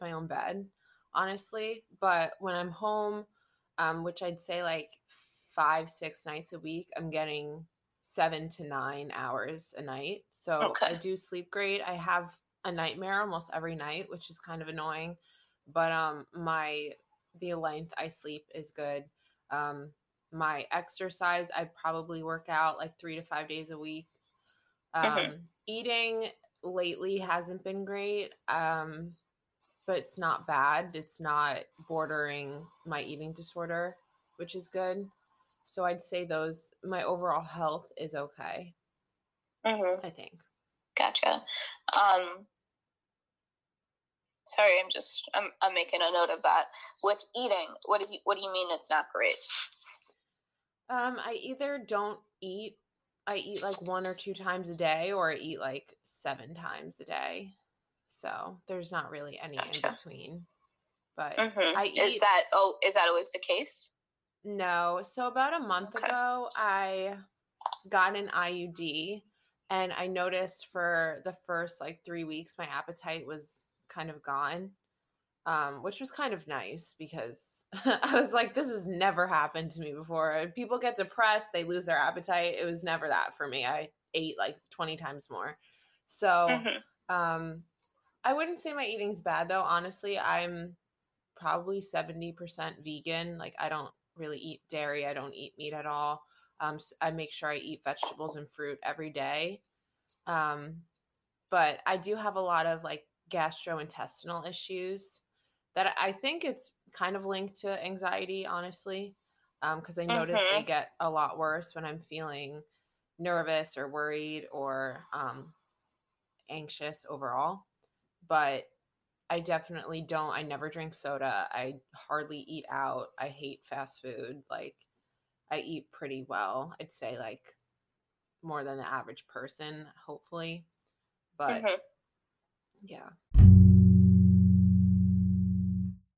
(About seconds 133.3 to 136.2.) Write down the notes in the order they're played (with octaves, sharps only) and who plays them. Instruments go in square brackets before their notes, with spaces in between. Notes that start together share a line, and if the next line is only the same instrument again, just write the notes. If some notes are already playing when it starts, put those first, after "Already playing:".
[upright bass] A#1 F#2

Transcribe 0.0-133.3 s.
my own bed honestly. But when i'm home um, which i'd say like five, six nights a week, I'm getting seven to nine hours a night. So okay. I do sleep great. I have a nightmare almost every night, which is kind of annoying. But um my the length I sleep is good. Um my exercise, I probably work out like three to five days a week. Um mm-hmm. eating lately hasn't been great. Um but it's not bad. It's not bordering my eating disorder, which is good. So I'd say those, my overall health is okay. Mm-hmm. I think. Gotcha. Um, sorry, I'm just, I'm, I'm making a note of that. With eating, what do you, what do you mean it's not great? Um, I either don't eat, I eat like one or two times a day, or I eat like seven times a day. So there's not really any gotcha. in between. But mm-hmm. I eat, is that oh is that always the case? No. So about a month okay. ago, I got an IUD and I noticed for the first like three weeks, my appetite was kind of gone. Um, which was kind of nice because I was like, this has never happened to me before. People get depressed, they lose their appetite. It was never that for me. I ate like 20 times more. So, mm-hmm. um, I wouldn't say my eating's bad though. Honestly, I'm probably 70% vegan. Like, I don't really eat dairy. I don't eat meat at all. Um, so I make sure I eat vegetables and fruit every day. Um, but I do have a lot of like gastrointestinal issues that I think it's kind of linked to anxiety, honestly, because um, I notice mm-hmm. they get a lot worse when I'm feeling nervous or worried or um, anxious overall. But I definitely don't. I never drink soda. I hardly eat out. I hate fast food. Like, I eat pretty well. I'd say, like, more than the average person, hopefully. But, mm-hmm. yeah.